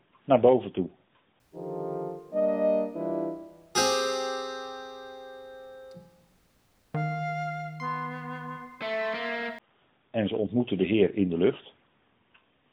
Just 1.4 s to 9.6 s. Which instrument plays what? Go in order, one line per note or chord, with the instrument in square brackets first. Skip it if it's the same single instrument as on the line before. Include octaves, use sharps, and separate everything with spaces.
[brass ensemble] D3 D#3 F3 D#4 G4 A4
G3 A#3 D4 D#5
E3 G3 D4 E4 F4 B4
[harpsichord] C4 G4 G#4
[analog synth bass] D#3 [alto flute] F5
[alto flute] B3 [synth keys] C6
[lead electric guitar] A3 [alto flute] E5
[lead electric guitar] A#3